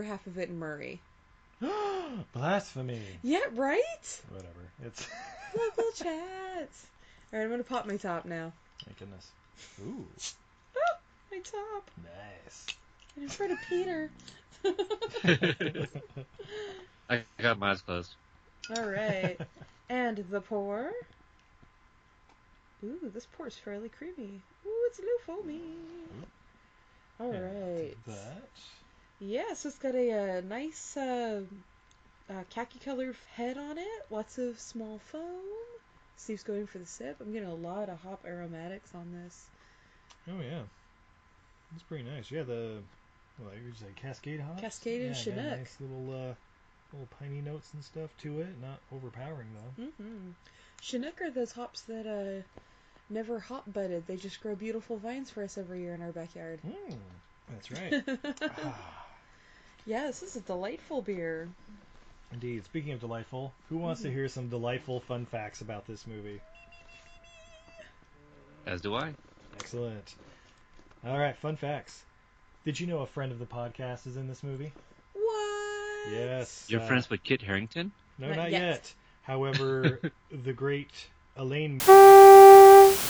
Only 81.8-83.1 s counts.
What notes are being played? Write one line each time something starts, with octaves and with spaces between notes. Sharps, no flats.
G4